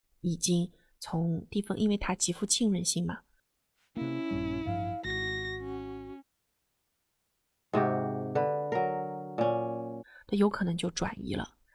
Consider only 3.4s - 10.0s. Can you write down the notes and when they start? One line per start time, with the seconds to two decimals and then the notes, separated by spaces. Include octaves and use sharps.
3.97 C3 A#3 C#4 E4
4.31 A#1 G2 G3
4.65 A1 G2 F3 F5
5.04 G#1 F#4 A#6
5.61 C#4
7.73 G#2 C3 F#4 G4
8.35 D3 B4
8.72 F#3 A#4
9.38 A#2 C#4